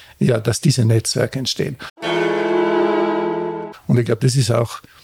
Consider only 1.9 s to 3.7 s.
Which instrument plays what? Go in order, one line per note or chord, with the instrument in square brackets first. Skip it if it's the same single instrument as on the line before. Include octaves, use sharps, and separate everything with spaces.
[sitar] E2 A3 [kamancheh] G#3 E4 [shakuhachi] F4